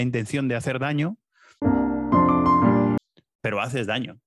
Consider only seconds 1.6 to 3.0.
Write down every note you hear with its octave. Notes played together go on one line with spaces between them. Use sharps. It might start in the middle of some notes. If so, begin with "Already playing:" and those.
C2 C3 A#3 D4
F2 C3 F3 D4 C6
D6
C6
A#2 G3 D4